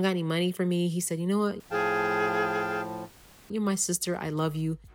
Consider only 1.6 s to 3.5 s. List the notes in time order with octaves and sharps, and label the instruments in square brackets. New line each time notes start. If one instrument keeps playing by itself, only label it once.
[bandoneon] A2 F3 [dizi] G#4 [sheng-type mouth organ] F5 G5 A5